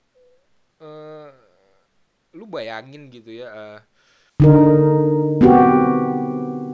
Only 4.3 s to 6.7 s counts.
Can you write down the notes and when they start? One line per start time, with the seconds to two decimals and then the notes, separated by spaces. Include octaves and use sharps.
4.40 D3 D#4 A#4
5.41 B3 C4 F#4 G4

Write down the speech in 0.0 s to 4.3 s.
uh, lu bayangin gitu ya uh,